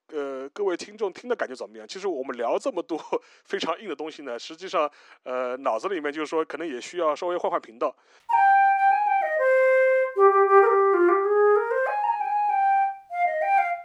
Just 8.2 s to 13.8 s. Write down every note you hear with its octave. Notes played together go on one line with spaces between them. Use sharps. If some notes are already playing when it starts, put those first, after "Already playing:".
A#5
G5
G5
G#5
G5
D#5
C5
G4
G4
G4
A#4
G4
F4
G4
G#4
A#4
C5
G#5
A#5
G#5
G5
G#5
G5
F5
D#5
G5
F5